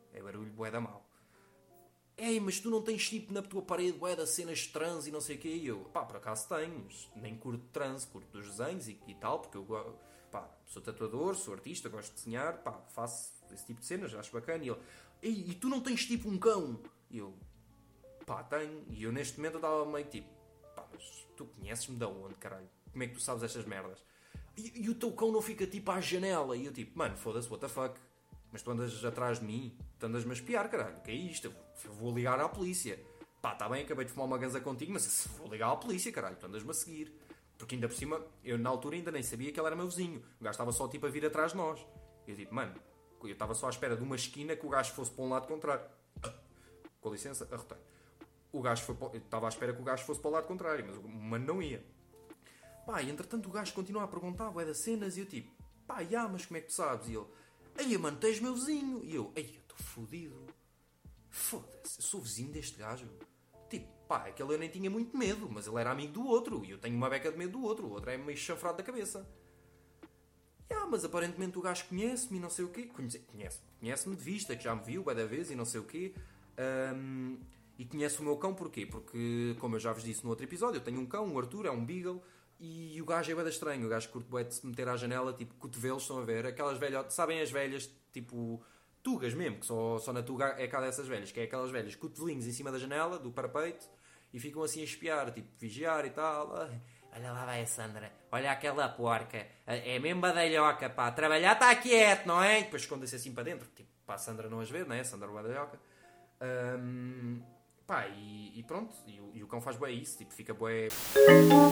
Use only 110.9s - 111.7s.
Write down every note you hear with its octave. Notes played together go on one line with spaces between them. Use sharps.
G#4 C#5
E3 C4 D#4
D4 C5 G#5